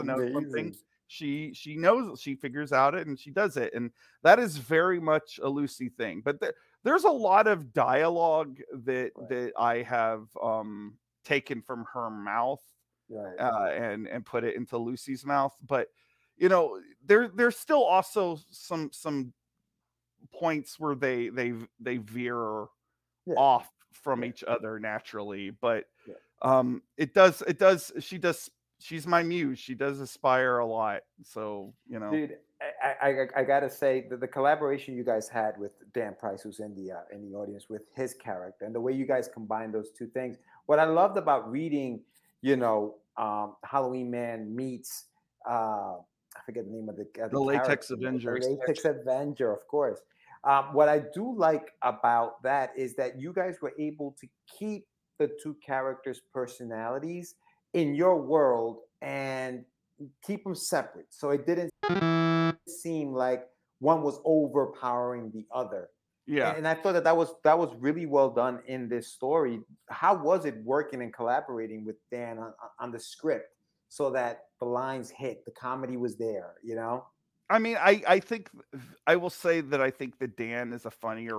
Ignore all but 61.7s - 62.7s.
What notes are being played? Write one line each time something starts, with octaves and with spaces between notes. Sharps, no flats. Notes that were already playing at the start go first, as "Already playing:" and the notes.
G#4
F3
G3
E3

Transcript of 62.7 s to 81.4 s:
seem like one was overpowering the other. Yeah. And, and I thought that that was that was really well done in this story. How was it working and collaborating with Dan on, on the script so that the lines hit, the comedy was there, you know? I mean, I I think I will say that I think that Dan is a funnier